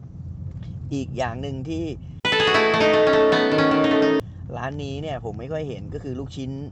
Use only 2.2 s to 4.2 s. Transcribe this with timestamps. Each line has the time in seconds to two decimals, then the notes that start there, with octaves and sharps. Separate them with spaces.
2.25 B4
2.32 A4
2.40 G#4
2.47 F#4
2.54 A3 E4
2.74 A3
2.80 D#4
2.93 A3
3.07 C#4
3.13 A3
3.32 A3 B3
3.52 D#3
3.58 C#4
3.71 D#3
3.84 D#4
3.91 A3
4.02 D#4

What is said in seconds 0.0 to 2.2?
อีกอย่างหนึ่งที่